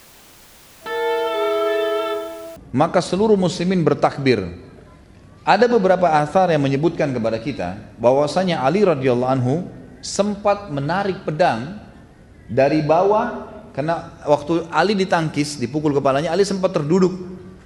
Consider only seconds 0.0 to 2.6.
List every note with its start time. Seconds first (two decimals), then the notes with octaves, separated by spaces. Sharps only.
0.86 E4 A4 A#4
1.33 G#4